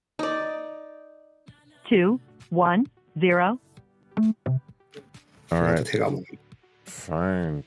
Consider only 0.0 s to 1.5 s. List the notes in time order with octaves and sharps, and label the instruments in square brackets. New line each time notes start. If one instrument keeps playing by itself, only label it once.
[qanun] D#4 D5